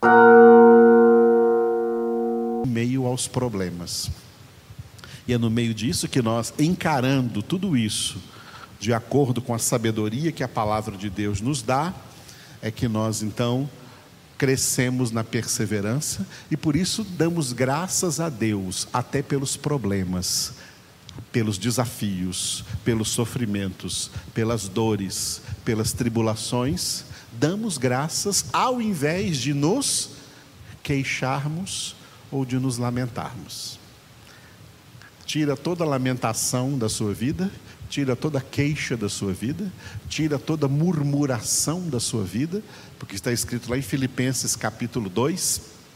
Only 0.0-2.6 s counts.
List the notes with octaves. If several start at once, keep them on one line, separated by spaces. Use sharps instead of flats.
A#2 A#4 F#5